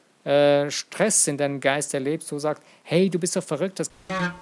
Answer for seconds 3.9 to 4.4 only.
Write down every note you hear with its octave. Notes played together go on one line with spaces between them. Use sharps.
F#3
F3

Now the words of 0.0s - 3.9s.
äh, Stress in deinem Geist erlebst, wo du sagst, hey, du bist doch verrückt, das